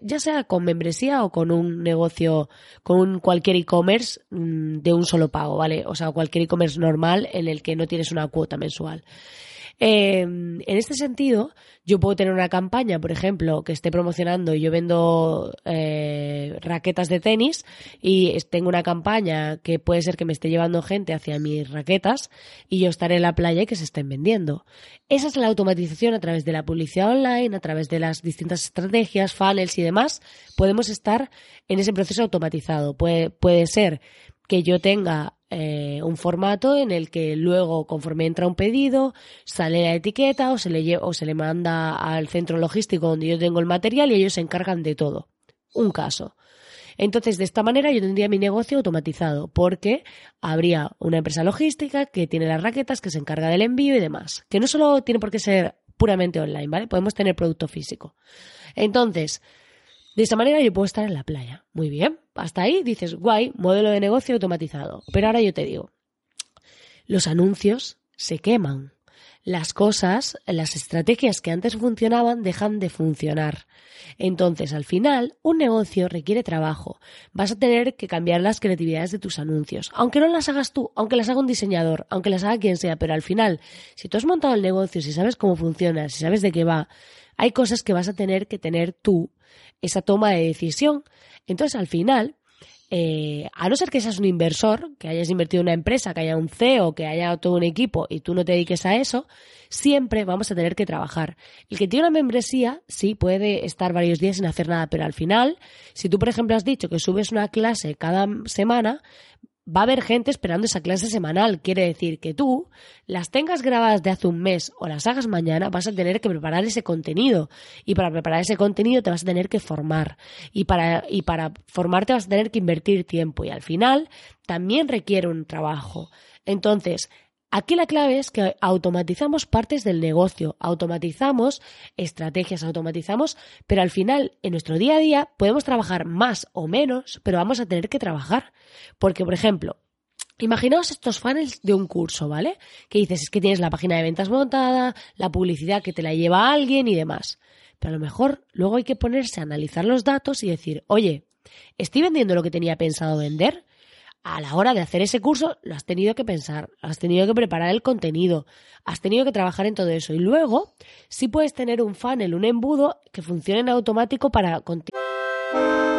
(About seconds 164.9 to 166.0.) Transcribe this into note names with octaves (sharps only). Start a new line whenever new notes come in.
G4 C5 E5
C4 D#4 A4 C5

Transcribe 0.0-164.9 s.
ya sea con membresía o con un negocio, con cualquier e-commerce mm, de un solo pago, ¿vale? O sea, cualquier e-commerce normal en el que no tienes una cuota mensual. Em, en este sentido, yo puedo tener una campaña, por ejemplo, que esté promocionando y yo vendo eh, raquetas de tenis y tengo una campaña que puede ser que me esté llevando gente hacia mis raquetas y yo estaré en la playa y que se estén vendiendo. Esa es la automatización a través de la publicidad online, a través de las distintas estrategias, funnels y demás. Podemos estar en ese proceso automatizado. Puede, puede ser que yo tenga eh, un formato en el que luego, conforme entra un pedido, sale la etiqueta o se le, o se le manda al centro logístico donde yo tengo el material y ellos se encargan de todo. Un caso. Entonces, de esta manera yo tendría mi negocio automatizado, porque habría una empresa logística que tiene las raquetas, que se encarga del envío y demás. Que no solo tiene por qué ser puramente online, ¿vale? Podemos tener producto físico. Entonces, de esta manera yo puedo estar en la playa. Muy bien. Hasta ahí dices, guay, modelo de negocio automatizado. Pero ahora yo te digo, los anuncios se queman. Las cosas, las estrategias que antes funcionaban dejan de funcionar. Entonces, al final, un negocio requiere trabajo. Vas a tener que cambiar las creatividades de tus anuncios. Aunque no las hagas tú, aunque las haga un diseñador, aunque las haga quien sea, pero al final, si tú has montado el negocio, si sabes cómo funciona, si sabes de qué va, hay cosas que vas a tener que tener tú esa toma de decisión. Entonces, al final, eh, a no ser que seas un inversor, que hayas invertido en una empresa, que haya un CEO, que haya todo un equipo y tú no te dediques a eso, siempre vamos a tener que trabajar. El que tiene una membresía, sí, puede estar varios días sin hacer nada, pero al final, si tú, por ejemplo, has dicho que subes una clase cada semana, va a haber gente esperando esa clase semanal. Quiere decir que tú las tengas grabadas de hace un mes o las hagas mañana, vas a tener que preparar ese contenido. Y para preparar ese contenido te vas a tener que formar. Y para, y para formarte vas a tener que invertir tiempo. Y al final también requiere un trabajo. Entonces, Aquí la clave es que automatizamos partes del negocio, automatizamos estrategias, automatizamos, pero al final, en nuestro día a día, podemos trabajar más o menos, pero vamos a tener que trabajar. Porque, por ejemplo, Imaginaos estos funnels de un curso, ¿vale? Que dices, es que tienes la página de ventas montada, la publicidad que te la lleva alguien y demás. Pero a lo mejor luego hay que ponerse a analizar los datos y decir, oye, ¿estoy vendiendo lo que tenía pensado vender? A la hora de hacer ese curso lo has tenido que pensar, has tenido que preparar el contenido, has tenido que trabajar en todo eso. Y luego sí puedes tener un funnel, un embudo que funcione en automático para,